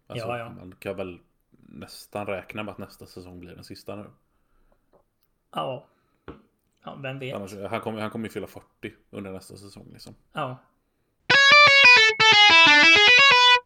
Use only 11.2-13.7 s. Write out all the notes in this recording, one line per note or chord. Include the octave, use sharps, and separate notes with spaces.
B4
C#5
D5
C#5
B4
A4
A4
G#4
E4
D4
E4
G#4
B4
C#5
B4